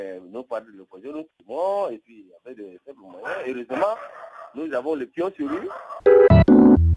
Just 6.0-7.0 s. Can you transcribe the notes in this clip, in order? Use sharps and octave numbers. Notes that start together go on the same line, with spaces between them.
G4 G#4 B4
E2 A2 D3 F#3 E5 B5
A3 B3 C4 D4 F#4
E2